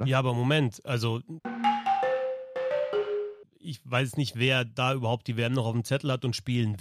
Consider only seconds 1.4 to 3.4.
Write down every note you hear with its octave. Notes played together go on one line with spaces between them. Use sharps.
A#3
G#5
G5
C5
C5
D5
G#4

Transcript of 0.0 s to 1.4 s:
Ja, aber Moment. Also